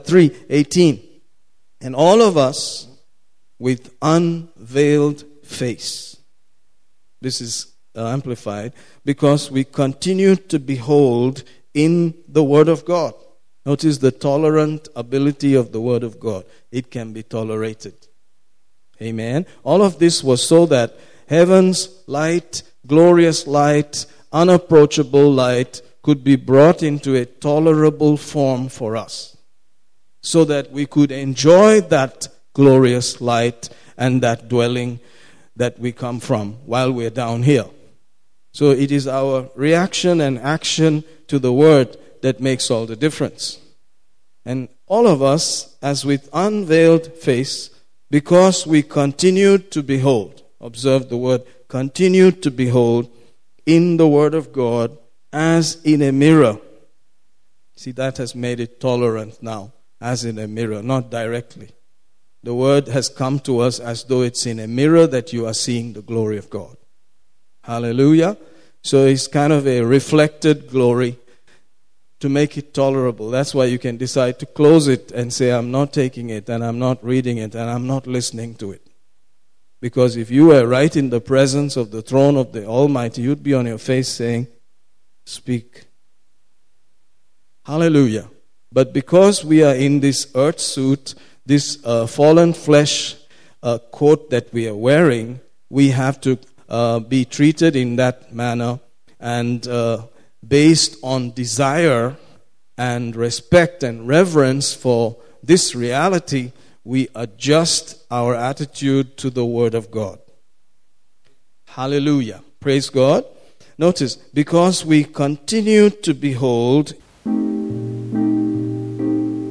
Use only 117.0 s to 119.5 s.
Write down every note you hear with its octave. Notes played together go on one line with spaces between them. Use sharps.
A3 C4 D#4 G4
A#2
A3 C4 D#4 G4
A#2
A3 C4 D#4 G4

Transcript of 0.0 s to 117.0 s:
3, 18. And all of us with unveiled face. This is uh, amplified because we continue to behold in the Word of God. Notice the tolerant ability of the Word of God. It can be tolerated. Amen. All of this was so that heaven's light, glorious light, unapproachable light could be brought into a tolerable form for us so that we could enjoy that glorious light and that dwelling that we come from while we're down here. So it is our reaction and action to the word that makes all the difference. And all of us, as with unveiled face, because we continue to behold, observe the word, continue to behold in the Word of God as in a mirror. See, that has made it tolerant now, as in a mirror, not directly. The Word has come to us as though it's in a mirror that you are seeing the glory of God. Hallelujah. So it's kind of a reflected glory to make it tolerable. That's why you can decide to close it and say, I'm not taking it, and I'm not reading it, and I'm not listening to it. Because if you were right in the presence of the throne of the Almighty, you'd be on your face saying, Speak. Hallelujah. But because we are in this earth suit, this uh, fallen flesh uh, coat that we are wearing, we have to uh, be treated in that manner and uh, based on desire and respect and reverence for this reality, we adjust our attitude to the Word of God. Hallelujah. Praise God. Notice, because we continue to behold